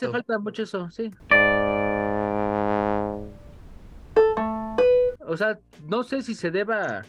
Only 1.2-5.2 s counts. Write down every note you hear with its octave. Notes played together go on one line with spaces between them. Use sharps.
G#2 D5
A4
A3
B4